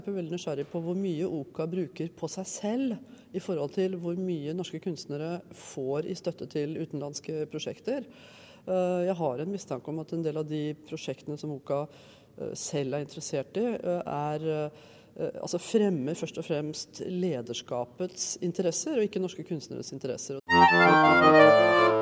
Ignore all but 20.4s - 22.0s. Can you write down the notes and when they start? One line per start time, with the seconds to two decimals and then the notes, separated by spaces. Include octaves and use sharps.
20.49 F2 A#5
20.61 G5
20.68 F2 A5
20.80 F5
20.85 D#3 G5
21.03 F2 F5
21.21 D#3 D#5
21.34 D#5
21.39 A2 D5
21.56 F3
21.75 A2